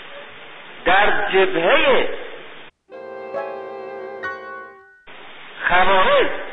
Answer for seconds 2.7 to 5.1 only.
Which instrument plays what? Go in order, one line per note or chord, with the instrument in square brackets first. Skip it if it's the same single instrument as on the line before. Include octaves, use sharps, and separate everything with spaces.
[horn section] A2 A#3 C5 [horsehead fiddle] G4
[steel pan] C#5 E5 G#5
[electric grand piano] C#6 F#6 A#6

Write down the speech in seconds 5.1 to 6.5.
خوارج